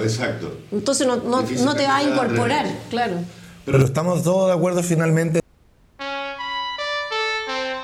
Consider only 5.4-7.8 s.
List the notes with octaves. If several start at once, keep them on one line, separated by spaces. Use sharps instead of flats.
C#4
B5
D5
A4
C4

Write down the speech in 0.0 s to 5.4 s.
exacto. entonces no, no, no te va a incorporar, claro. Pero estamos todos de acuerdo finalmente